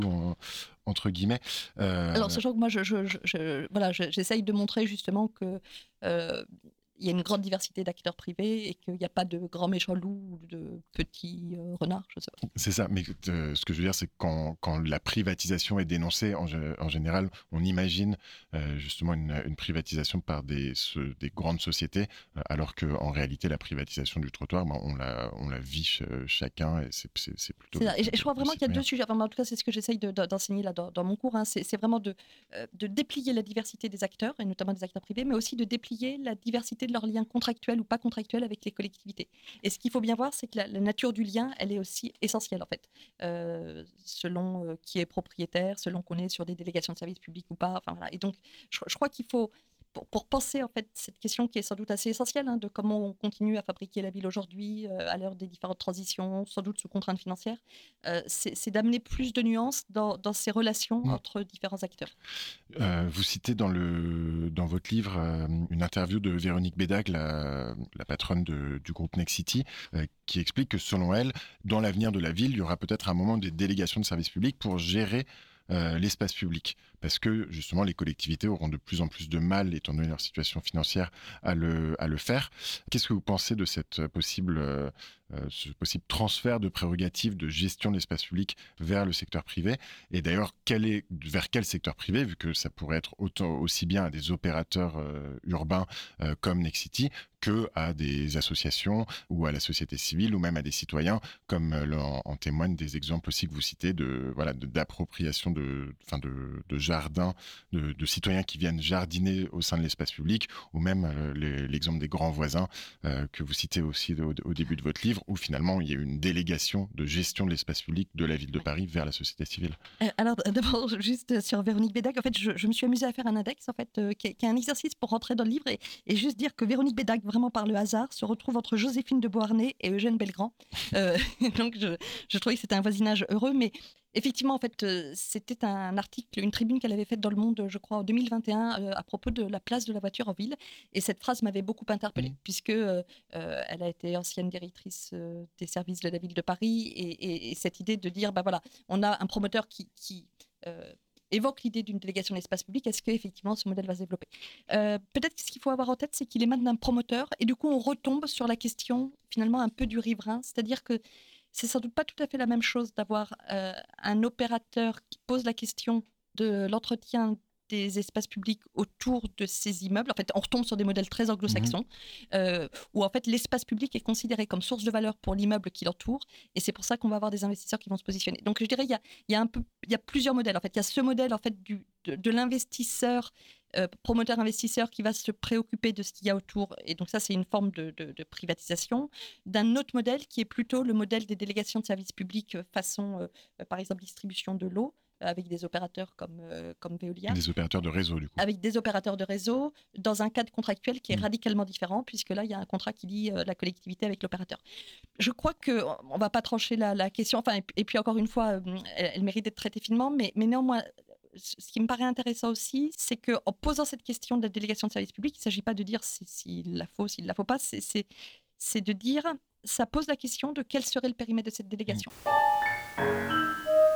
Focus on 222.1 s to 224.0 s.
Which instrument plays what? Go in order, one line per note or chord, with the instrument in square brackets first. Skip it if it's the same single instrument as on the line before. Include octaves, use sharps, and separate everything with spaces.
[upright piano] D5 G#5 A5
A6 C#7
F#1 C#3 G#6
[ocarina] D#4 [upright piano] E6 G6 F#7
[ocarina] D#5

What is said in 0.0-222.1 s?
en, entre guillemets. Euh... Alors, sachant que moi, je, je, je, voilà, j'essaye de montrer justement que euh, il y a une grande diversité d'acteurs privés et qu'il n'y a pas de grands méchants loups ou de petits euh, renards, je sais pas. C'est ça, mais euh, ce que je veux dire, c'est que quand, quand la privatisation est dénoncée, en, en général, on imagine euh, justement une, une, privatisation par des, ce, des grandes sociétés, alors qu'en réalité, la privatisation du trottoir, ben, on, la, on la vit chacun et c'est plutôt. Ça. Et je, crois vraiment qu'il y a deux sujets. Enfin, en tout cas, c'est ce que j'essaye d'enseigner là dans, dans, mon cours. Hein. C'est vraiment de, de déplier la diversité des acteurs, et notamment des acteurs privés, mais aussi de déplier la diversité de leurs liens contractuels ou pas contractuels avec les collectivités. Et ce qu'il faut bien voir, c'est que la, nature du lien, elle est aussi essentielle en fait, euh, selon euh, qui est propriétaire, selon qu'on est sur des délégations de services publics ou pas. Et donc, je crois qu'il faut pour, pour, penser en fait cette question qui est sans doute assez essentielle hein, de comment on continue à fabriquer la ville aujourd'hui euh, à l'heure des différentes transitions, sans doute sous contraintes financières, euh, c'est d'amener plus de nuances dans, dans ces relations entre différents acteurs. Euh, vous citez dans, le, dans votre livre une interview de Véronique Bédag, la, la patronne de, du groupe Nexity, euh, qui explique que selon elle, dans l'avenir de la ville, il y aura peut-être un moment des délégations de services publics pour gérer euh, l'espace public, parce que justement les collectivités auront de plus en plus de mal, étant donné leur situation financière, à le, à le faire. Qu'est-ce que vous pensez de cette possible, euh, ce possible transfert de prérogatives de gestion de l'espace public vers le secteur privé. Et d'ailleurs, quel est, vers quel secteur privé, vu que ça pourrait être autant aussi bien à des opérateurs euh, urbains euh, comme Nexity que à des associations ou à la société civile ou même à des citoyens, comme euh, en, en, témoignent des exemples aussi que vous citez de voilà d'appropriation de, enfin de, de jardins, de, de, citoyens qui viennent jardiner au sein de l'espace public, ou même euh, l'exemple des grands voisins euh, que vous citez aussi au, au, début de votre livre, où finalement il y a une délégation de gestion de l'espace public de la ville de Paris vers la société civile. Euh, alors d'abord juste sur Véronique Bédag, en fait je, me suis amusée à faire un index en fait euh, qui, est, un exercice pour rentrer dans le livre et, juste dire que Véronique Bédag vraiment par le hasard, se retrouve entre Joséphine de Beauharnais et Eugène Belgrand. Euh, donc, je, je trouvais que c'était un voisinage heureux, mais effectivement, en fait, euh, c'était un article, une tribune qu'elle avait faite dans Le Monde, je crois, en 2021, euh, à propos de la place de la voiture en ville. Et cette phrase m'avait beaucoup interpellée, mmh. puisque euh, elle a été ancienne directrice des services de la ville de Paris, et, et, et, cette idée de dire, bah voilà, on a un promoteur qui, qui évoque l'idée d'une délégation d'espace public, est-ce qu'effectivement ce modèle va se développer? Euh, Peut-être que ce qu'il faut avoir en tête, c'est qu'il est maintenant promoteur, et du coup on retombe sur la question finalement un peu du riverain, c'est-à-dire que c'est sans doute pas tout à fait la même chose d'avoir euh, un opérateur qui pose la question de l'entretien des espaces publics autour de ces immeubles. En fait, on retombe sur des modèles très anglo-saxons, mmh. euh, où en fait l'espace public est considéré comme source de valeur pour l'immeuble qui l'entoure, et c'est pour ça qu'on va avoir des investisseurs qui vont se positionner. Donc, je dirais il y a, il y a un peu, il y a plusieurs modèles. En fait, il y a ce modèle en fait du de, de l'investisseur, euh, promoteur investisseur qui va se préoccuper de ce qu'il y a autour. Et donc ça, c'est une forme de, de, de privatisation. D'un autre modèle qui est plutôt le modèle des délégations de services publics euh, façon, euh, par exemple, distribution de l'eau avec des opérateurs comme, euh, comme Veolia. Des opérateurs de réseau, du coup. Avec des opérateurs de réseau, dans un cadre contractuel qui est mmh. radicalement différent, puisque là, il y a un contrat qui lie euh, la collectivité avec l'opérateur. Je crois qu'on ne va pas trancher la, la question, enfin, et, et, puis encore une fois, elle, elle mérite d'être traitée finement, mais, mais néanmoins, ce qui me paraît intéressant aussi, c'est qu'en posant cette question de la délégation de service public, il ne s'agit pas de dire s'il si, la faut, s'il ne la faut pas, c'est de dire ça pose la question de quel serait le périmètre de cette délégation.